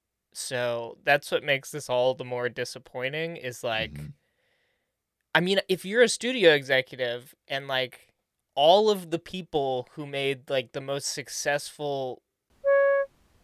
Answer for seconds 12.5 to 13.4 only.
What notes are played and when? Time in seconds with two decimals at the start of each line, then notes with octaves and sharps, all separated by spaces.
12.64 C#5